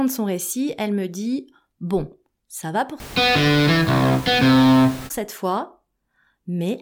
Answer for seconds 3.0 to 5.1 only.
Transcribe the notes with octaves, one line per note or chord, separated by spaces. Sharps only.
B3
D3
E3
C2
B3
C3